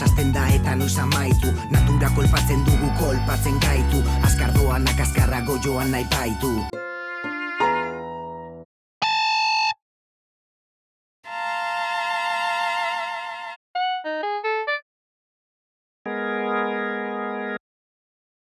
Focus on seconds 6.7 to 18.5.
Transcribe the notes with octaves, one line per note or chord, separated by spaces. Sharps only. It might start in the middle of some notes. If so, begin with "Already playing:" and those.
F4 C5
D4
E2 B3 G#4 A#5
G#5 A5
F5 A5 A#5 C6
F#5
D#4
G#4
A4
D5
G#3 B3 G#4 A#4